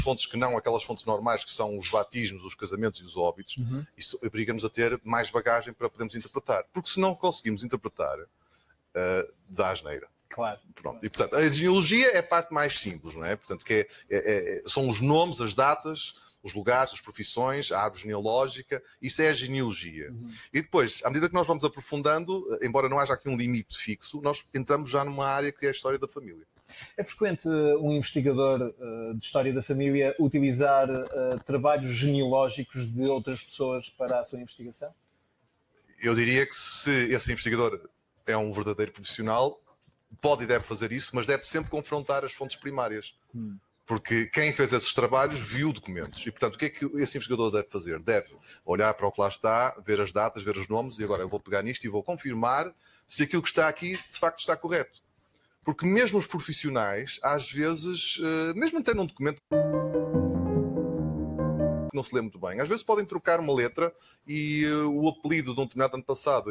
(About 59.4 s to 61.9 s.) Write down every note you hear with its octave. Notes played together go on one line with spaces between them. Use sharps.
D#3 D5
D#3 C5
D#3 B4
F2 B4
F2
G#4
F2
D#3 B4
D#2
D#3
D#2 C5
D#3 D5